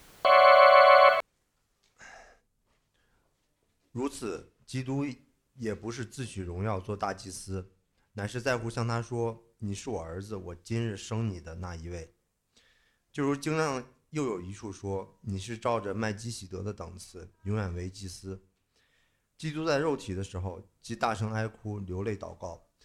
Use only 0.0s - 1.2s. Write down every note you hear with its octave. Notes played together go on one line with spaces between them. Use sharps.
C#5 D5 E5 F#5 C6 C#6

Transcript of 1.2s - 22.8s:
如此，基督也不是自取荣耀做大祭司，乃是在乎向他说：“你是我儿子，我今日生你的那一位。”就如经上又有一处说：“你是照着麦基喜德的等次，永远为祭司。”基督在肉体的时候，即大声哀哭、流泪祷告，